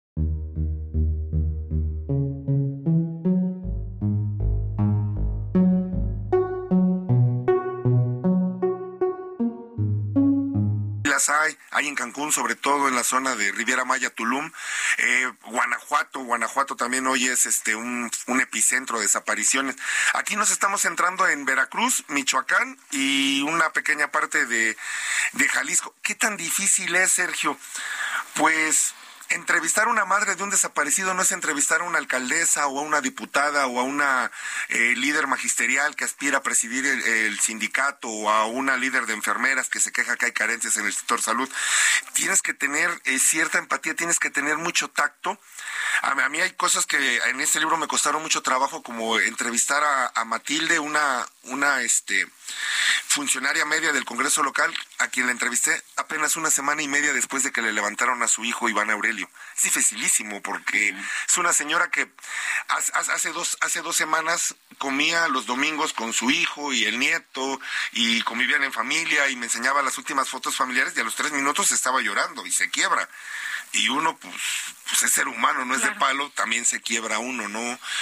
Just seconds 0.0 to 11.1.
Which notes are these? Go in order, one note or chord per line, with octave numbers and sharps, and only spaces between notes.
D#2
D#2
D#2
D#2
D#2
C#3
C#3
E3
F#3
G#1
G#2
G#1
G#2
G#1
F#3
G#1
F#4
F#3
B2
F#4
B2
F#3
F#4
F#4
A#3
G#2
C#4
G#2